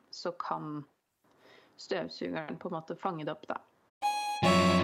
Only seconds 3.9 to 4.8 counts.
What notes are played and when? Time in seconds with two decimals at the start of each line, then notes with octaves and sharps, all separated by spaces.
4.01 G#5
4.43 F#2 F3 C#5 E5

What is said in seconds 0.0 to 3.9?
så kan støvsugeren på en måte fange det opp, da.